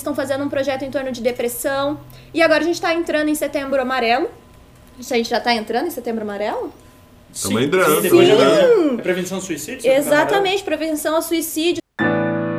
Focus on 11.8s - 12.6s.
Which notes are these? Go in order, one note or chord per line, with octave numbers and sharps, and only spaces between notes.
A2 E3 B3 D4 A6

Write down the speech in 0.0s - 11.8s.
estão fazendo um projeto em torno de depressão. E agora a gente está entrando em setembro amarelo. A gente já está entrando em setembro amarelo? Tamo entrando, depois. É prevenção ao suicídio? Exatamente, prevenção ao suicídio.